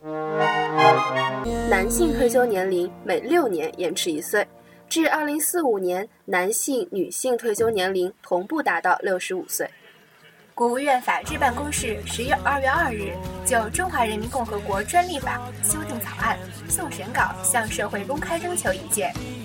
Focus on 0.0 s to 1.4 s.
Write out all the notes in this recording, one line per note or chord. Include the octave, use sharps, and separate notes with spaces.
D#3
G#3
F#5 A#5
D#3
C3 G#5 C6
C6 D#6
C3
A#5 C#6
G#3